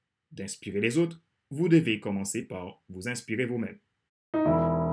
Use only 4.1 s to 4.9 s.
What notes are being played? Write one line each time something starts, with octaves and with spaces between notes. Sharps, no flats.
D#4
E1 E4